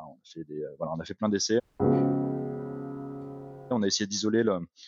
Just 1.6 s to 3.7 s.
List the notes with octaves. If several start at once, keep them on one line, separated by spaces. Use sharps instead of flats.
C#2 C#3 F3 B3 F#4